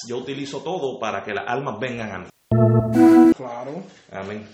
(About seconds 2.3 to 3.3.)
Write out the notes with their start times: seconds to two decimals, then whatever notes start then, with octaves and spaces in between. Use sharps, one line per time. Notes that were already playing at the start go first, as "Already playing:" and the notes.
2.51 A#2 A3
2.95 B3 E4